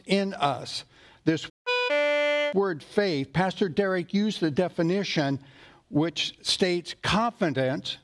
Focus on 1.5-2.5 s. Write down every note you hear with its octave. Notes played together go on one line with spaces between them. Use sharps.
B4
D4